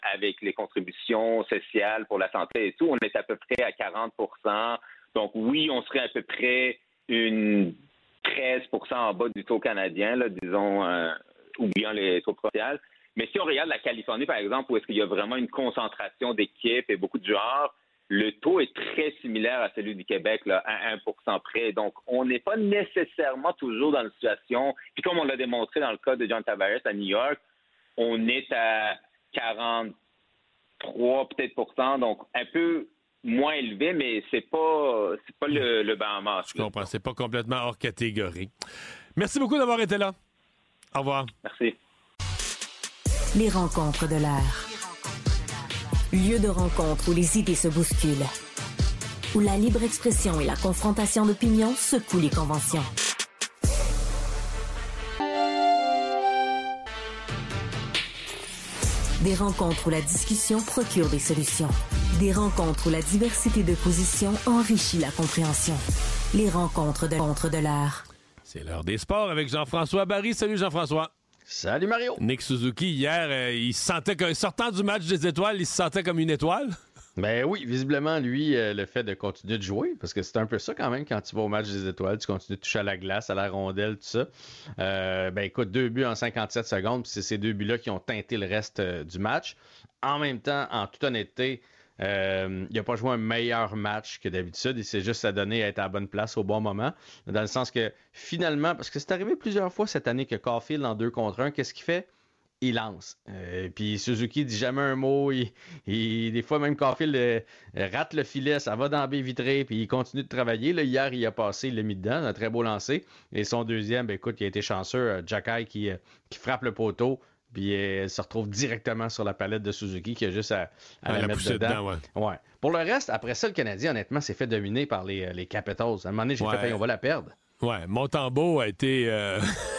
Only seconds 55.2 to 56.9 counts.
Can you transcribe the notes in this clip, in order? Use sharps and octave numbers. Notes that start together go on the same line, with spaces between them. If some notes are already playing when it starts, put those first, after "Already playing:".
Already playing: D4 G4
F5
C4 G4
G5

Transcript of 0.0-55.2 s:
avec les contributions sociales pour la santé et tout, on est à peu près à 40% Donc oui, on serait à peu près une 13% en bas du taux canadien, là, disons, euh, oubliant les taux provinciaux. Mais si on regarde la Californie, par exemple, où est-ce qu'il y a vraiment une concentration d'équipes et beaucoup de joueurs, le taux est très similaire à celui du Québec, là, à 1% près. Donc, on n'est pas nécessairement toujours dans une situation, puis comme on l'a démontré dans le cas de John Tavares à New York, on est à 43 peut-être donc un peu moins élevé, mais c'est pas c'est pas le, le Bahamas. Je comprends, c'est pas complètement hors catégorie. Merci beaucoup d'avoir été là. Au revoir. Merci. Les rencontres de l'air. Lieu de rencontre où les idées se bousculent. Où la libre expression et la confrontation d'opinions secouent les conventions.